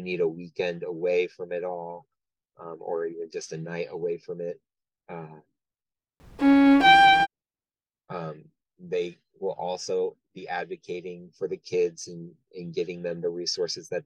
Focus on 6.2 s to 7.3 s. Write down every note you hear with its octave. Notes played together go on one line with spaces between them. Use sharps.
C#4
G5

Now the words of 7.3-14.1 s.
um, they will also be advocating for the kids and, and getting them the resources that